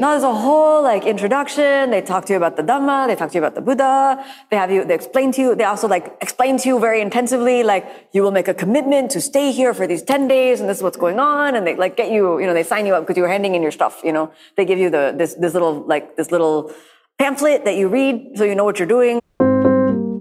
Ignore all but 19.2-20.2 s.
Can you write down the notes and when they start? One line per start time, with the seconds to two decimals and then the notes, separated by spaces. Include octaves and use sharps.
19.40 G#2 C4
19.65 G3 C4
19.89 G3 A#3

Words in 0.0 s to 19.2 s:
No, there's a whole like introduction. They talk to you about the Dhamma. They talk to you about the Buddha. They have you, they explain to you, they also like explain to you very intensively, like you will make a commitment to stay here for these 10 days and this is what's going on. And they like get you, you know, they sign you up because you were handing in your stuff, you know, they give you the, this, this little, like this little pamphlet that you read so you know what you're doing.